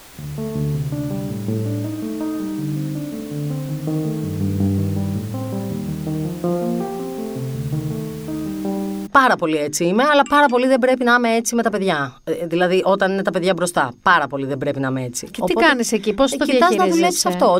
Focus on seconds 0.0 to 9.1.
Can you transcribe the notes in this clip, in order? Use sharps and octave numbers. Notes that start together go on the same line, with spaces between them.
D2
A3
D2
C3
D4
G3
A2
A2
D4
D#4
A3
D#4
G3
D3
C4
D4
A3
D3
C4
D#3
D#3
A3
G2
G2
G2
D#3
G3
A2
C4
G3
D#2
D#3
D#3
F3
F3
A#3
G4
C4
A3
C3
D2
D#3
A3
D#2
D#4
G3
G3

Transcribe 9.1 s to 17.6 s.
Πάρα πολύ έτσι είμαι, αλλά πάρα πολύ δεν πρέπει να είμαι έτσι με τα παιδιά. Ε, δηλαδή, όταν είναι τα παιδιά μπροστά, πάρα πολύ δεν πρέπει να είμαι έτσι. Και τι κάνεις εκεί, πώς το κοιτάς να διαχειρίζεσαι; δουλέψεις αυτό.